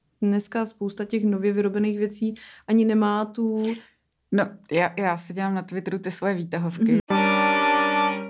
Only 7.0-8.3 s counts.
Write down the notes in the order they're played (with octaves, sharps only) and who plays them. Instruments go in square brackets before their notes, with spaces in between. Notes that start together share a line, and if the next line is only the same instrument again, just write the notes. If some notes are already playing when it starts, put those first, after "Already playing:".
[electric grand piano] G3 [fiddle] C#4 A#4 [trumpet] D4 [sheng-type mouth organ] A5 D6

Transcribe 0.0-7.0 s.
dneska spousta těch nově vyrobených věcí ani nemá tu No, já, já si dělám na Twitteru ty svoje výtahovky, mm-hmm.